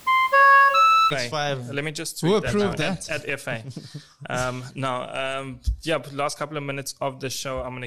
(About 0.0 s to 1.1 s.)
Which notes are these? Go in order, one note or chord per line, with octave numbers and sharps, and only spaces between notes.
C6
C#5
E6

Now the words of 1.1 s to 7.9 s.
next five. Let me just Who tweet that approved now. that? At, at FA. um, now, um, yeah, but last couple of minutes of the show, I'm going to